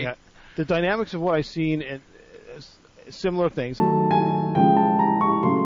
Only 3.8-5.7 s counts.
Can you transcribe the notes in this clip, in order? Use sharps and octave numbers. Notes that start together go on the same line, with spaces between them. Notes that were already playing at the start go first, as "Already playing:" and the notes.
Already playing: D#3 F#3 A3 A5
G#5
C#3 F3 G#3 G5
A5
A#5
C#6
C#3 F#3 A3 C6